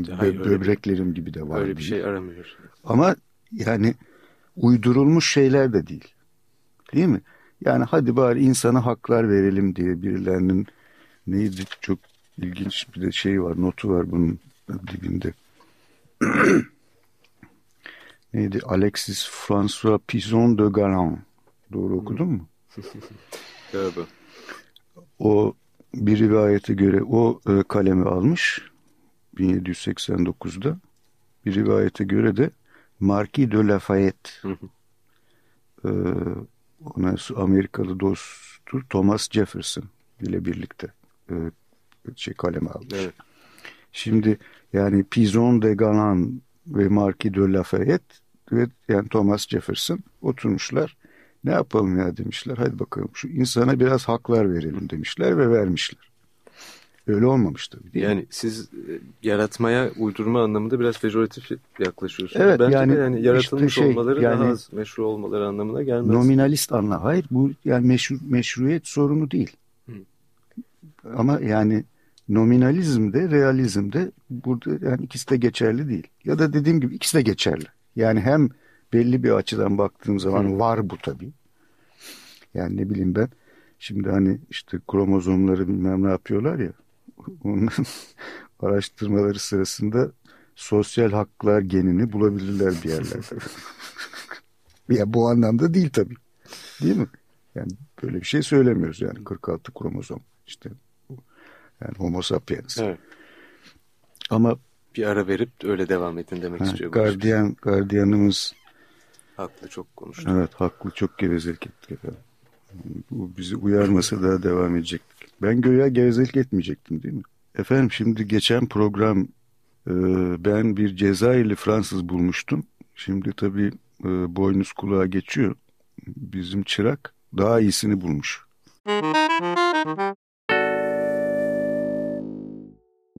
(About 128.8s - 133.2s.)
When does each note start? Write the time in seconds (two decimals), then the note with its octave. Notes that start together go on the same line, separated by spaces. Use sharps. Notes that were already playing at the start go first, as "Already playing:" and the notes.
128.88 G#3
129.01 D#3
129.14 D#4
129.29 E4
129.40 F3
129.56 F4
129.73 D#4
129.85 D#3
129.97 G3
130.49 G#1 F#4 A4 D5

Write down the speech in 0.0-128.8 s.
hayır, böbreklerim öyle, gibi de var. Öyle bir şey aramıyor. Ama yani uydurulmuş şeyler de değil. Değil mi? Yani hadi bari insana haklar verelim diye birilerinin neydi çok ilginç bir de şey var notu var bunun dibinde. neydi? Alexis François Pison de Galan. Doğru okudun mu? Galiba. O bir rivayete göre o e, kalemi almış 1789'da. Bir rivayete göre de Marquis de Lafayette e, ona Amerikalı dosttur Thomas Jefferson ile birlikte e, şey kaleme almış. Evet. Şimdi yani Pizon de Galan ve Marquis de Lafayette ve yani Thomas Jefferson oturmuşlar Ne yapalım ya demişler. Hadi bakalım şu insana biraz haklar verelim demişler ve vermişler. Öyle olmamış tabii değil Yani mi? siz e, yaratmaya, uydurma anlamında biraz pejoratif yaklaşıyorsunuz. Evet, Bence yani de yani yaratılmış işte şey, olmaları yani- daha az meşru olmaları anlamına gelmez. Nominalist anla. Hayır bu yani meşru, meşruiyet sorunu değil. Hı. Ama yani nominalizmde, realizmde burada yani ikisi de geçerli değil. Ya da dediğim gibi ikisi de geçerli. Yani hem belli bir açıdan baktığım zaman Hı. var bu tabii. Yani ne bileyim ben şimdi hani işte kromozomları bilmem ne yapıyorlar ya onların araştırmaları sırasında sosyal haklar genini bulabilirler bir yerlerde. ya bu anlamda değil tabii. Değil mi? Yani böyle bir şey söylemiyoruz yani 46 kromozom işte yani homo sapiens. Evet. Ama Bir ara verip öyle devam edin demek ha, istiyor. gardiyan gardiyanımız Haklı çok konuştu. evet haklı çok gevezelik ettik efendim. Bu bizi uyarmasa daha devam edecektik. Ben göya gevezelik etmeyecektim değil mi? Efendim şimdi geçen program e, ben bir Cezayirli Fransız bulmuştum. Şimdi tabii e, boynuz kulağa geçiyor. Bizim çırak daha iyisini bulmuş.